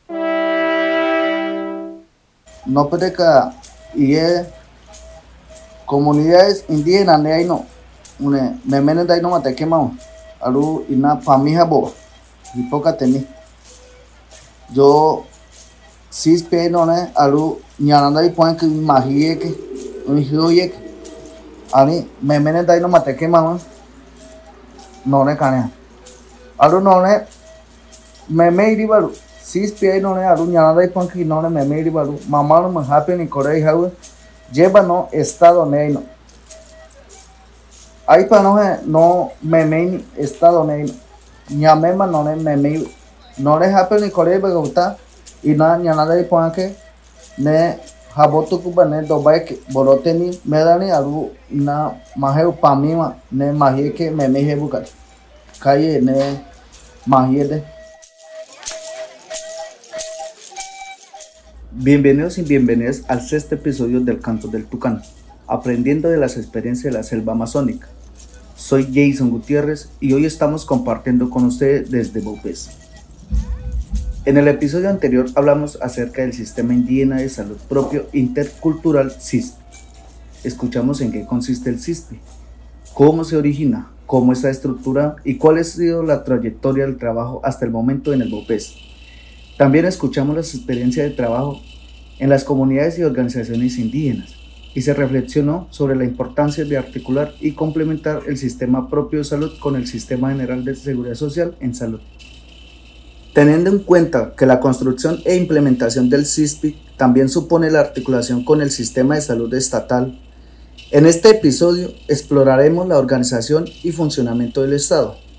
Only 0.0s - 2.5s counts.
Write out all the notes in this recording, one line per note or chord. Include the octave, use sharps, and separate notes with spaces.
G3 E4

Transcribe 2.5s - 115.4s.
no puede ka iye comunidades indígenas ne ahí no. Une meme ne dai no ma te kema aru ina pamija boba y poca teni yo sispe none alu ñananda y poen que mahieke un hioyek ani memene dai no mateke mama none kane alu none meme iri baru sispe none alu ñananda y poen que none meme iri baru mamá no me happy ni corei hau lleva no estado neino ahí pa no no meme estado neino ñamema meme no le happy ni corei bagauta ina ñanada ipoãke ne habotukupa ne dobaike boroteni medani aru ne mahieke memehe bukari kaye ne Bienvenidos y bienvenidas al sexto episodio del Canto del Tucán, aprendiendo de las experiencias de la selva amazónica. Soy Jason Gutiérrez y hoy estamos compartiendo con ustedes desde Bopés. En el episodio anterior hablamos acerca del sistema indígena de salud propio intercultural CISP. Escuchamos en qué consiste el CISP, cómo se origina, cómo está estructurado y cuál ha sido la trayectoria del trabajo hasta el momento en el BOPES. También escuchamos las experiencias de trabajo en las comunidades y organizaciones indígenas y se reflexionó sobre la importancia de articular y complementar el sistema propio de salud con el sistema general de seguridad social en salud. Teniendo en cuenta que la construcción e implementación del CISPI también supone la articulación con el sistema de salud estatal, en este episodio exploraremos la organización y funcionamiento del Estado